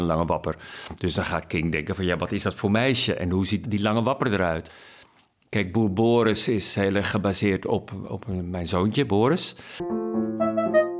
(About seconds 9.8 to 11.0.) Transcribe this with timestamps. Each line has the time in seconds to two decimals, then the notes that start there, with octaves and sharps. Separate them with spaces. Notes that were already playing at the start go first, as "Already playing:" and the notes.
Already playing: F3
9.90 A3
10.14 A2
10.40 A2 E5
10.57 E5
10.66 F3
10.74 D#5